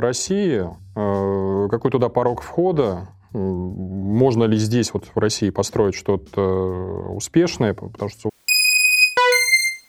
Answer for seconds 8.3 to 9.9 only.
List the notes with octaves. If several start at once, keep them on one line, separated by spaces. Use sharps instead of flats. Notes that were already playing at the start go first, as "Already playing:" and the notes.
D#7
B4
C7